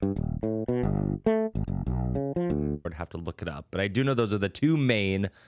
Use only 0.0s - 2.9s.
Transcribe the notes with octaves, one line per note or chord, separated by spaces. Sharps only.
G2
D#1
A2
B2
G1
A3
G#1
F#1
B1
C#3
F3
D2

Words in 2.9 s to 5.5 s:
I'd have to look it up. But I do know those are the two main